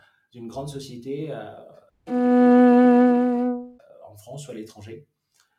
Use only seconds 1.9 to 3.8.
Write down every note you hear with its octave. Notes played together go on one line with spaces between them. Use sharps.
B3